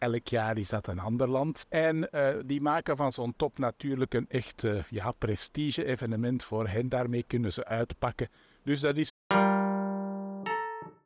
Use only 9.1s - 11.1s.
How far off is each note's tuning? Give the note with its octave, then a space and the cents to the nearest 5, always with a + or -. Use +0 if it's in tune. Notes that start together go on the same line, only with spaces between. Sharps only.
G3 +0 F4 +0 A#4 +0
A4 +0 A#5 +0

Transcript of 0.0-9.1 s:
Elk jaar is dat een ander land. En uh, die maken van zo'n top natuurlijk een echt uh, ja, prestige-evenement voor hen. Daarmee kunnen ze uitpakken. Dus dat is